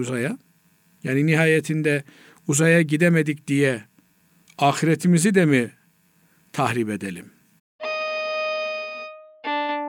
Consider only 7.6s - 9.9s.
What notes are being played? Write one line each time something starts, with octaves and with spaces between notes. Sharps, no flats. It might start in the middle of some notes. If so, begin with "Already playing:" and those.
D#5 D#6
D4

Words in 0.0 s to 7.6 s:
uzaya. Yani nihayetinde uzaya gidemedik diye ahiretimizi de mi tahrip edelim?